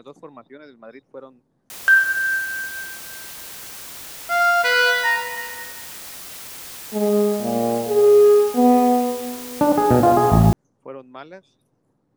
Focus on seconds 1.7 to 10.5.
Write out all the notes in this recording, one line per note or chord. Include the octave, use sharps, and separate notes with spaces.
G6
F5
B4
A#5
G#3
A#2
G#4
B3
D4
G#4
B2
F4
G#4
A1